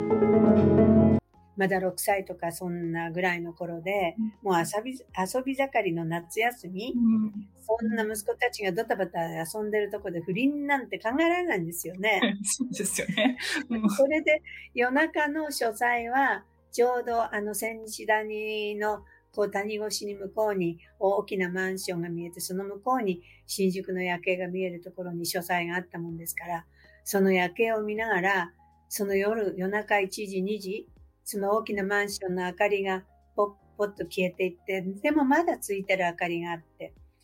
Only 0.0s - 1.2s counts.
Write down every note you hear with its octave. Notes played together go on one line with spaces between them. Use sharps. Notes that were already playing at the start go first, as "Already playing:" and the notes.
Already playing: A2 E3 G#4
A2 A4
G#4
E3
A3
F#2 G#3
C#3 E3
F#2 A3
C#3 E3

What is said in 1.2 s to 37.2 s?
まだ6歳とかそんなぐらいの頃で、もう遊び、遊び盛りの夏休み、そんな息子たちがドタバタ遊んでるとこで不倫なんて考えられないんですよね。そうですよね。それで夜中の書斎は、ちょうどあの千日谷のこう谷越しに向こうに大きなマンションが見えて、その向こうに新宿の夜景が見えるところに書斎があったもんですから、その夜景を見ながら、その夜、夜中1時、2時、その大きなマンションの明かりがポッポッと消えていって、でもまだついてる明かりがあって、